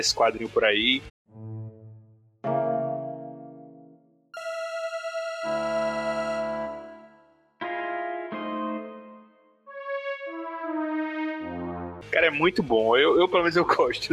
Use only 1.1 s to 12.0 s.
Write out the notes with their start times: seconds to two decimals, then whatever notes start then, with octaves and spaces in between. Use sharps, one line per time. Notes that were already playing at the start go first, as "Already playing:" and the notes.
1.28 A2
2.44 C#3 E3 A#3
4.34 E5 F6
5.44 D2 E4
7.61 E4 F4 G#4 D#5 F5
8.32 A3 D#4 C5 D#5
9.66 C#5
10.26 E4
10.62 D#4
11.39 F2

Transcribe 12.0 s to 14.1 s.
Cara, é muito bom. Eu, eu pelo menos, eu gosto.